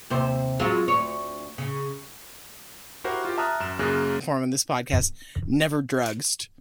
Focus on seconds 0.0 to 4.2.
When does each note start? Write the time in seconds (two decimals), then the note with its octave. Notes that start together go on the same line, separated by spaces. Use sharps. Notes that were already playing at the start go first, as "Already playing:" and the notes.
0.10 D#2 C3 C5
0.59 F#3 G#3 F4
0.88 D2 C#5
1.58 C#3
3.04 E4 F#4 G4 A#4 C5 F#5
3.25 F4 G4
3.37 E5 A5 A#5 D#6 F6 F#6
3.60 F#2 E7
3.79 F#2 C#3 A#3 G#4 F#6